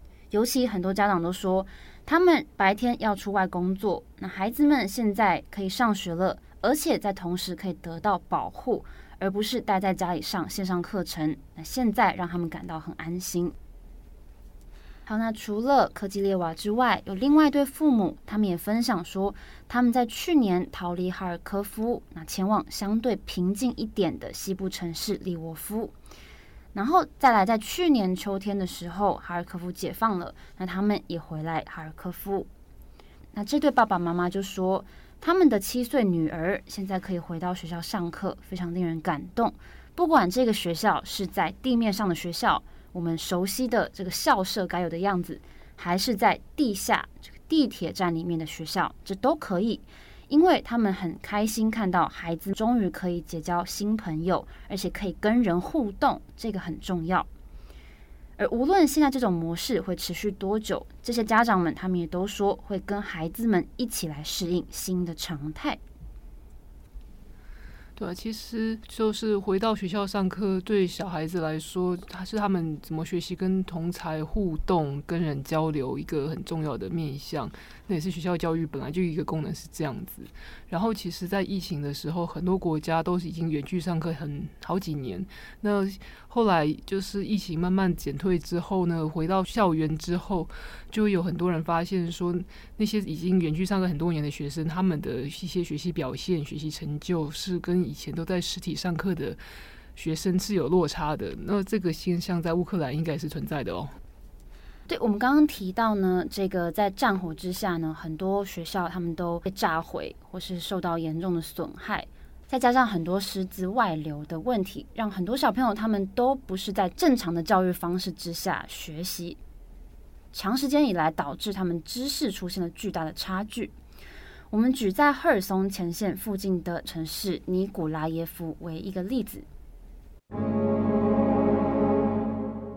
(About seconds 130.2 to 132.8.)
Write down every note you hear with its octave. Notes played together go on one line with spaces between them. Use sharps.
G1 G#3 A3 C#4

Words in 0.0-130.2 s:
尤其很多家长都说，他们白天要出外工作，那孩子们现在可以上学了。而且在同时可以得到保护，而不是待在家里上线上课程。那现在让他们感到很安心。好，那除了科技列娃之外，有另外一对父母，他们也分享说，他们在去年逃离哈尔科夫，那前往相对平静一点的西部城市利沃夫，然后再来在去年秋天的时候，哈尔科夫解放了，那他们也回来哈尔科夫。那这对爸爸妈妈就说。他们的七岁女儿现在可以回到学校上课，非常令人感动。不管这个学校是在地面上的学校，我们熟悉的这个校舍该有的样子，还是在地下这个地铁站里面的学校，这都可以，因为他们很开心看到孩子终于可以结交新朋友，而且可以跟人互动，这个很重要。而无论现在这种模式会持续多久，这些家长们他们也都说会跟孩子们一起来适应新的常态。对，其实就是回到学校上课，对小孩子来说，他是他们怎么学习跟同才互动、跟人交流一个很重要的面向。那也是学校教育本来就一个功能是这样子。然后，其实，在疫情的时候，很多国家都是已经远距上课很好几年。那后来就是疫情慢慢减退之后呢，回到校园之后，就有很多人发现说，那些已经远距上课很多年的学生，他们的一些学习表现、学习成就是跟以前都在实体上课的学生是有落差的，那这个现象在乌克兰应该是存在的哦。对，我们刚刚提到呢，这个在战火之下呢，很多学校他们都被炸毁或是受到严重的损害，再加上很多师资外流的问题，让很多小朋友他们都不是在正常的教育方式之下学习，长时间以来导致他们知识出现了巨大的差距。我们举在赫尔松前线附近的城市尼古拉耶夫为一个例子。